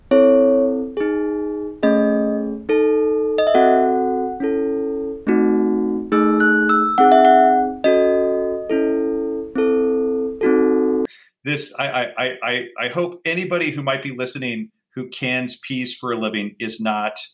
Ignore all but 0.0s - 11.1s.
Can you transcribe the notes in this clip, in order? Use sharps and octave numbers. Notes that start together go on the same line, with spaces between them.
C4 E4 A4 C#5
D#4 G#4
A3 C#4 G#4 D#5
D#4 A4
D#5
E5
C4 F#4 A4 F#5
C#4 E4 A4
A3 C4 D#4 F#4
A3 D#4 G#4 E6
F#6
E6
C4 D#4 G#4 F#5
E5
F#5
C#4 F#4 A4 D#5
C#4 E4 A4
C4 E4 A4
C4 D#4 F#4 A4